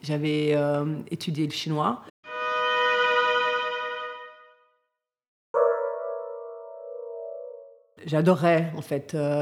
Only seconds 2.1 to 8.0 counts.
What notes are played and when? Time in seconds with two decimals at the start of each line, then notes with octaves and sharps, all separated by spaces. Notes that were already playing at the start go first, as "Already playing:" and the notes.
2.30 B4 D#5
5.54 A#4 B4 C#5 D5 E5